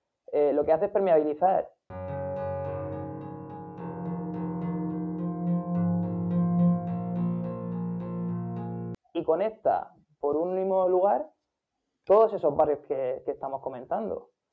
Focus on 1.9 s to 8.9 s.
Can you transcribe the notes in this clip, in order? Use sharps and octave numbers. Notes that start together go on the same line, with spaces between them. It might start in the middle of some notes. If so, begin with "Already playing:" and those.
Already playing: F#2
C#3
F#2
G#1
G#3
G#3
G#3
F1
D#3
F1
D#3
D#3
F3
F3
G#2
A#1
F3
F3
A#1
A#1
A#1
G#3
A#1
A#2
G#3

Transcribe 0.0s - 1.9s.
eh, lo que hace es permeabilizar